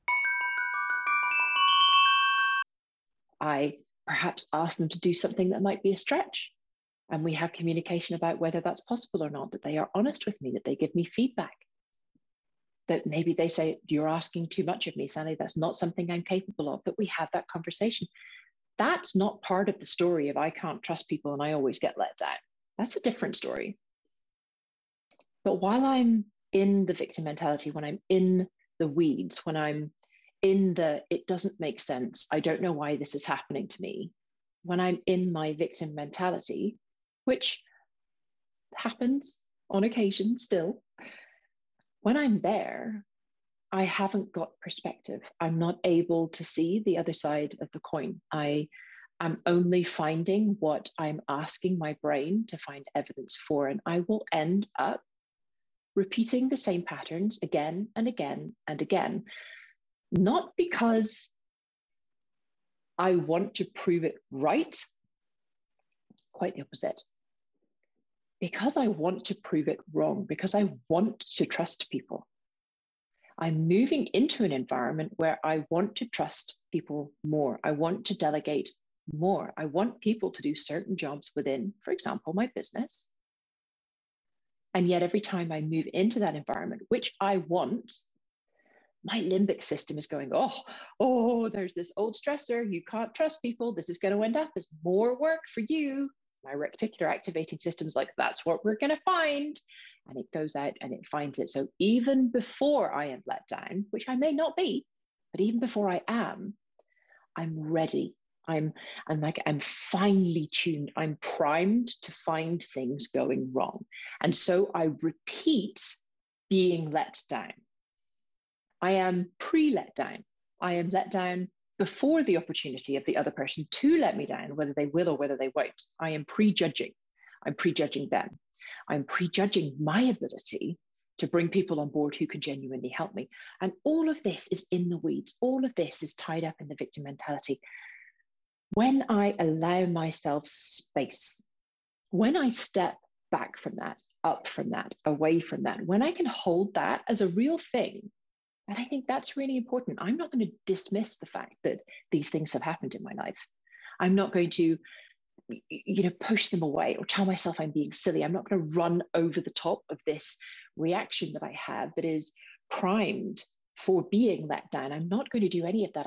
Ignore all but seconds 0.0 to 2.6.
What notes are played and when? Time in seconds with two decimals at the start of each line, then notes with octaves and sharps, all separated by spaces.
0.08 B5 C#7
0.25 G6
0.41 B5
0.58 F#6
0.74 D6
0.90 F#6
1.07 D6 D7
1.23 B5
1.31 E7
1.40 B5
1.56 C#6 F#7
1.68 G7
1.73 C#6
1.81 G7
1.89 C#6 E7
2.06 G6
2.22 G6
2.38 G6